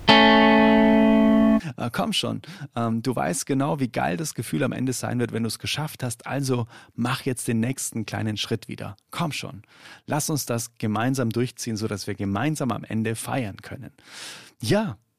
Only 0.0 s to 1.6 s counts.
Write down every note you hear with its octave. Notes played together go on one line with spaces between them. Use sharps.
A3 C#4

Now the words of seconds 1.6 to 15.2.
äh, komm schon, ähm, du weißt genau, wie geil das Gefühl am Ende sein wird, wenn du es geschafft hast. Also mach jetzt den nächsten kleinen Schritt wieder. Komm schon, lass uns das gemeinsam durchziehen, so dass wir gemeinsam am Ende feiern können. Ja,